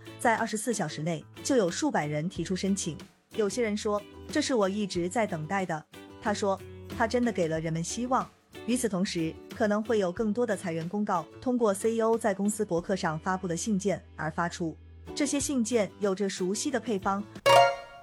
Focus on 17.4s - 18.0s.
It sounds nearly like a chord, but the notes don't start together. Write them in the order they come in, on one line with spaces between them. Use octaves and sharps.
C#5 A#5 D5 F5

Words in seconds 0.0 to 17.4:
在二十四小时内就有数百人提出申请。有些人说，这是我一直在等待的。他说，他真的给了人们希望。与此同时，可能会有更多的裁员公告通过 CEO 在公司博客上发布的信件而发出。这些信件有着熟悉的配方，